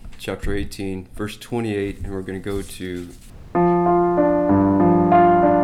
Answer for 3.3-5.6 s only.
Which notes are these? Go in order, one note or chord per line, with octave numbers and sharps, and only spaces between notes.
F3
F4
D4
G2
F3
F4
D4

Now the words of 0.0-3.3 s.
chapter 18, verse 28, and we're going to go to